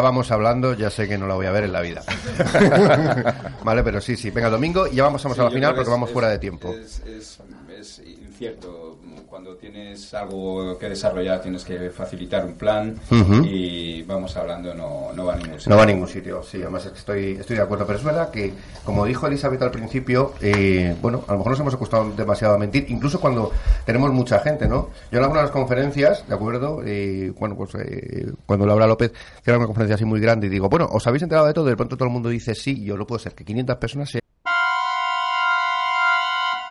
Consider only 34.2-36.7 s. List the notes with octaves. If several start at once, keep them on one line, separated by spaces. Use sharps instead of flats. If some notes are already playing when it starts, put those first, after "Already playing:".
F5 F#5 B5 C6 F6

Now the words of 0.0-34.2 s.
vamos hablando, ya sé que no la voy a ver en la vida. vale, pero sí, sí. Venga, domingo y ya vamos, a la final porque vamos fuera de tiempo. Es, es incierto cuando tienes algo que desarrollar tienes que facilitar un plan y vamos hablando no, no va a ningún sitio. No va a ningún sitio, sí, además estoy, estoy de acuerdo, pero es verdad que, como dijo Elizabeth al principio, eh, bueno, a lo mejor nos hemos acostado demasiado a mentir, incluso cuando tenemos mucha gente, ¿no? Yo en algunas conferencias, ¿de acuerdo? Eh, bueno, pues eh, cuando Laura López, que era una conferencia así muy grande, y digo, bueno, ¿os habéis enterado de todo? De pronto todo el mundo dice, sí, yo no puedo ser que 500 personas se